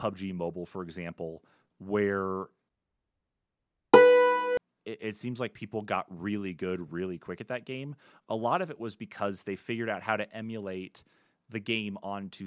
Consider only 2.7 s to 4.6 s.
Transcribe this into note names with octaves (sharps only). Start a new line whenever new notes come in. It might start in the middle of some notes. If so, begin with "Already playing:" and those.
B4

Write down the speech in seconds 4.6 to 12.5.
it, it seems like people got really good really quick at that game, a lot of it was because they figured out how to emulate the game onto,